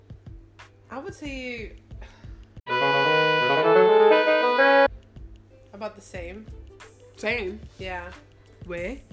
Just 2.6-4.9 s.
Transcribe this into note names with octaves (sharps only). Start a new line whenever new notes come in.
B2 B4
C#3
C#3
D#3
B2
C#3
D#3
E3 A4
F#3
G#3
G#3
D#4 B4
D#4
B3
C#4